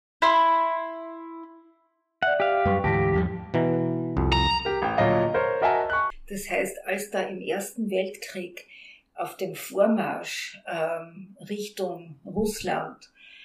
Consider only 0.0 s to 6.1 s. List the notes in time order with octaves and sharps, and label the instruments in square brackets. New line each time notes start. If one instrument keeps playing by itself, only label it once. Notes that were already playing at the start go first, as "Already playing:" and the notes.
[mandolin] E4 C6
[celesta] D5 E5 [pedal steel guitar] F#5
[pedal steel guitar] G4 F5
[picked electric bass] F#2 G3 [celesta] B4 G5 C#6
[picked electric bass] D2 G#2 E3 [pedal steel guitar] G4 [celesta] A5 A#6 B6
[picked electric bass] E2 F3 G3
[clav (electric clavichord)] B2 E3 A#5
C2 F2
[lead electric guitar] A#5
[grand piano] G4 A#4
A1 G5
D1 A#1 A#2 F#3 D#5 F5
A#4 C5 C#5
F#4 A#4 D#5 E5 G#5 A5
C#6 F#6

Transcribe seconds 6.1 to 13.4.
Das heißt, als da im Ersten Weltkrieg auf dem Vormarsch ähm, Richtung Russland